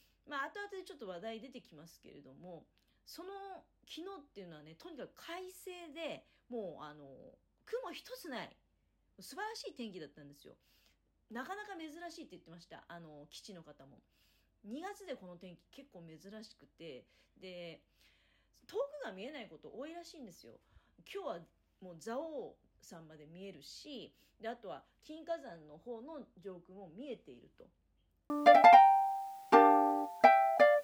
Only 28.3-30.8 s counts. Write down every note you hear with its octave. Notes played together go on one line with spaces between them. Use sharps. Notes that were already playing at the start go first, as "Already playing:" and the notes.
Already playing: D4
D5 F5
E5 G5
F5 A5
G5 A#5
D4 G4 A#4 F5 A5
E5 G5
D5 F5